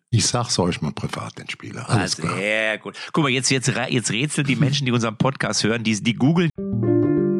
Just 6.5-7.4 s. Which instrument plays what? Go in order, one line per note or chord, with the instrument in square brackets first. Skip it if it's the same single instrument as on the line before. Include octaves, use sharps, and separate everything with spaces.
[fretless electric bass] G3
A#2
[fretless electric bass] D4 [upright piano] F4
[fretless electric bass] D3 [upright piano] F4
[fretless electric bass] G3